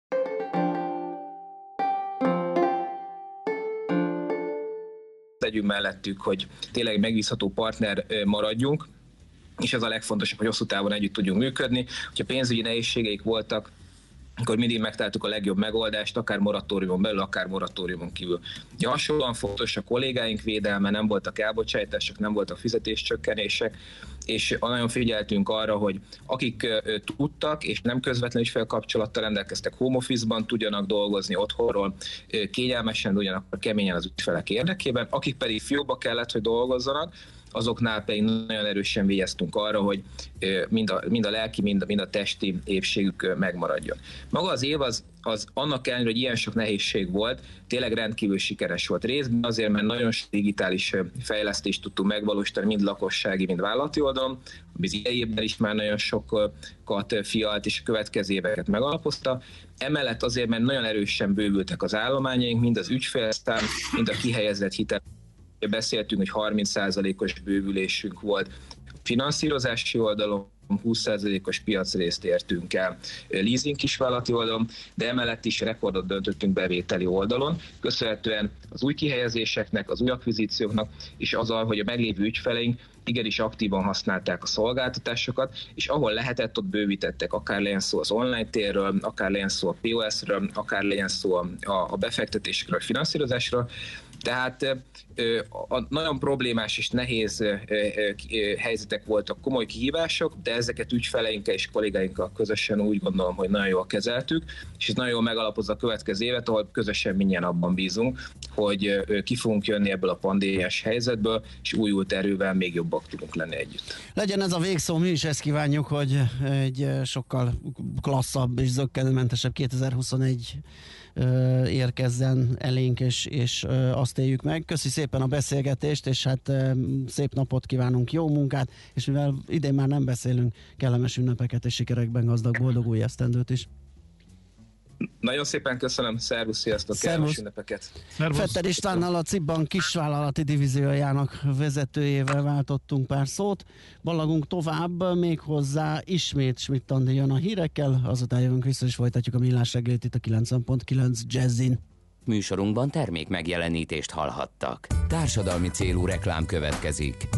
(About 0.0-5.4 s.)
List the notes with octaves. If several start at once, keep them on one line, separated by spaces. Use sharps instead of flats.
C5
A4
G4
F3 D4 G4
G4
G4
F3 C4
F4
G4
A4
F3 D4
A4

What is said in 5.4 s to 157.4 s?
legyünk mellettük, hogy tényleg megbízható partner maradjunk, és ez a legfontosabb, hogy hosszú távon együtt tudjunk működni. Hogyha pénzügyi nehézségeik voltak, akkor mindig megtaláltuk a legjobb megoldást, akár moratóriumon belül, akár moratóriumon kívül. Ugye hasonlóan fontos a kollégáink védelme, nem voltak elbocsátások, nem voltak fizetéscsökkenések, és nagyon figyeltünk arra, hogy akik tudtak, és nem közvetlenül is felkapcsolattal rendelkeztek home office-ban, tudjanak dolgozni otthonról, kényelmesen, ugyanakkor keményen az ügyfelek érdekében, akik pedig fióba kellett, hogy dolgozzanak, azoknál pedig nagyon erősen vigyeztünk arra, hogy mind a, mind a lelki, mind a, mind a testi épségük megmaradjon. Maga az év az, az annak ellenére, hogy ilyen sok nehézség volt, tényleg rendkívül sikeres volt. Részben azért, mert nagyon sok digitális fejlesztést tudtunk megvalósítani, mind lakossági, mind vállalati oldalon, ami az idejében is már nagyon sokat fialt, és a következő éveket megalapozta. Emellett azért, mert nagyon erősen bővültek az állományaink, mind az ügyfélszám, mind a kihelyezett hitel Beszéltünk, hogy 30%-os bővülésünk volt. Finanszírozási oldalon, 20%-os piacrészt értünk el. Leasing kisvállalati oldalon, de emellett is rekordot döntöttünk bevételi oldalon, köszönhetően az új kihelyezéseknek, az új akvizícióknak, és azzal, hogy a meglévő ügyfeleink igenis aktívan használták a szolgáltatásokat, és ahol lehetett, ott bővítettek, akár legyen szó az online térről, akár legyen szó a POS-ről, akár legyen szó a, a befektetésekről, a finanszírozásról, tehát a nagyon problémás és nehéz helyzetek voltak, komoly kihívások, de ezeket ügyfeleinkkel és kollégáinkkal közösen úgy gondolom, hogy nagyon jól kezeltük, és ez nagyon jól megalapozza a következő évet, ahol közösen mindjárt abban bízunk, hogy ki fogunk jönni ebből a pandémiás helyzetből, és újult erővel még jobbak tudunk lenni együtt. Legyen ez a végszó, mi is ezt kívánjuk, hogy egy sokkal klasszabb és zöggenőmentesebb 2021 érkezzen elénk, és, és azt éljük meg. Köszi szépen a beszélgetést, és hát szép napot kívánunk, jó munkát, és mivel idén már nem beszélünk, kellemes ünnepeket és sikerekben gazdag, boldog új esztendőt is. Nagyon szépen köszönöm, szervusz, sziasztok, kellemes ünnepeket. Fetter Istvánnal a CIBBAN kisvállalati divíziójának vezetőjével váltottunk pár szót. Ballagunk tovább, még hozzá ismét Schmidt jön a hírekkel, azután jövünk vissza és folytatjuk a millás reggelit itt a 90.9 Jazzin. Műsorunkban termék megjelenítést hallhattak. Társadalmi célú reklám következik.